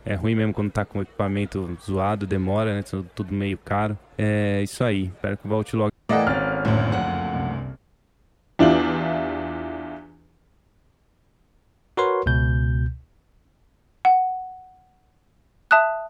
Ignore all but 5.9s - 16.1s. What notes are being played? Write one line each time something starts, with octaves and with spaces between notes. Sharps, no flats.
A2 E3 A#3 A4 D5 D#5 F#5 G5
G#1 C#4 F6 A6
F#1 D2 A2
F2 F#5
C2
E2 D4 E4 F4 G4 F#7
F#4 A#4 B4 C#5 C6
C#2 B2 G6
F#5
E5 A5 D#6 F#6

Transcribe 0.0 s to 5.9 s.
É ruim mesmo quando tá com equipamento zoado, demora, né? Tudo meio caro. É isso aí, espero que volte logo.